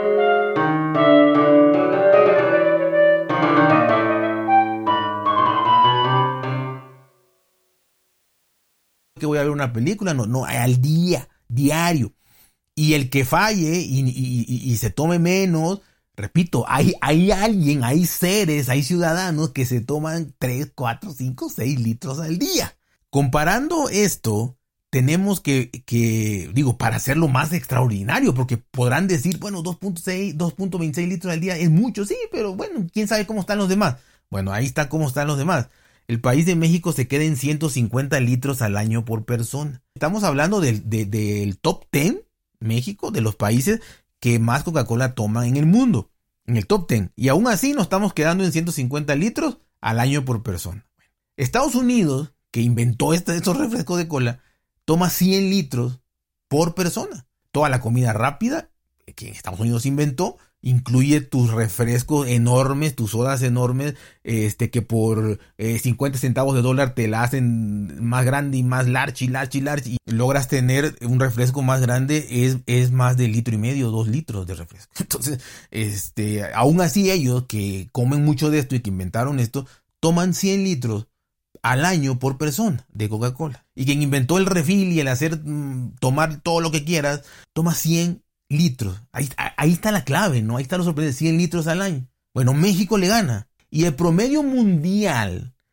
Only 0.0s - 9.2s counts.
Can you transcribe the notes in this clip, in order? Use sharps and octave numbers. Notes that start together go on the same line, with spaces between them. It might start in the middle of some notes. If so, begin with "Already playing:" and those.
Already playing: F#3 G#3
F5
D#3
D3 E5
D3 E3
E3 F#3
F3 G3
F#3 G#3 D#5
F3 G3
D5
E3 F#3
D5
D5
C#5
D5
D#3 F3
D3 E3
D#3
A#2 D#5
A2 E5
D#5
E5
G5
G#2 B5
G#2 C#6
C6
A#2
A2 B5
C6
A#2 B5
B2
C3
C3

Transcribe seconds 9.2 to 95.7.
que voy a ver una película, no, no, al día, diario. Y el que falle y, se tome menos, repito, hay, hay alguien, hay seres, hay ciudadanos que se toman 3, 4, 5, 6 litros al día. Comparando esto, tenemos que, que, digo, para hacerlo más extraordinario, porque podrán decir, bueno, 2.6, 2.26 litros al día es mucho, sí, pero bueno, quién sabe cómo están los demás. Bueno, ahí está cómo están los demás. El país de México se queda en 150 litros al año por persona. Estamos hablando del, del top 10, México, de los países que más Coca-Cola toman en el mundo. En el top 10. Y aún así nos estamos quedando en 150 litros al año por persona. Estados Unidos, que inventó este, estos refrescos de cola, toma 100 litros por persona. Toda la comida rápida que Estados Unidos inventó incluye tus refrescos enormes, tus sodas enormes, este que por 50 eh, centavos de dólar te la hacen más grande y más large y large y large y logras tener un refresco más grande es, es más de litro y medio, dos litros de refresco. Entonces, este, aún así ellos que comen mucho de esto y que inventaron esto, toman 100 litros al año por persona de Coca-Cola. Y quien inventó el refil y el hacer mm, tomar todo lo que quieras, toma 100 litros. Ahí, ahí está la clave, ¿no? Ahí está lo sorprendente, 100 litros al año. Bueno, México le gana. Y el promedio mundial